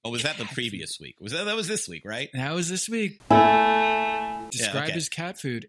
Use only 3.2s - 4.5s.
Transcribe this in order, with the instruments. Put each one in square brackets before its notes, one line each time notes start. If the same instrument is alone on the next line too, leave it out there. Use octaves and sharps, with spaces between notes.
[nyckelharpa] A3 [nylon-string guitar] E4 [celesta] G#5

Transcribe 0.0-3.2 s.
Oh, was that the previous week? Was that that was this week, right? That was this week.